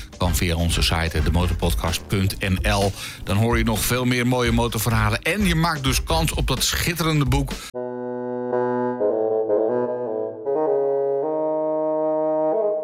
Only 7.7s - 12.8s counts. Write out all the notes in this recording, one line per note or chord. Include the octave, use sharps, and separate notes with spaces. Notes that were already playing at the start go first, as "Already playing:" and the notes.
B2
B2
G#2
A2
A2
G#2
A2
B2
B2
A2
C#3
D#3
C#3
D#3
A3
G#3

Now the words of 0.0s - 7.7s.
Kan via onze site demotorpodcast.nl. Dan hoor je nog veel meer mooie motorverhalen. En je maakt dus kans op dat schitterende boek